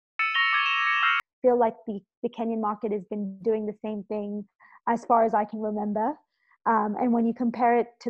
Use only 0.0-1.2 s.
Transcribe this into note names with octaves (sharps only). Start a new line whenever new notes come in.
E6 A6 C#7 D#7 E7
C#6 A#6 F7 G7
D6 G#6 A6 E7
C#7 D#7 E7
C#7
E6 F6 G6 A#6 C7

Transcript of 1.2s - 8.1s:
feel like the, the Kenyan market has been doing the same thing as far as I can remember. Um, and when you compare it to